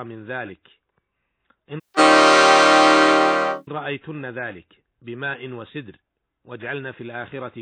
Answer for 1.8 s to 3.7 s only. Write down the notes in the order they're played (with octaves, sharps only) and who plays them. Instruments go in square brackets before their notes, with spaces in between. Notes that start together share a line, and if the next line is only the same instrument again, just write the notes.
[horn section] D#3 G3 C#4 D#4 F4 G4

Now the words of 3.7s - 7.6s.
رأيتن ذلك بماء وسدر، واجعلن في الآخرة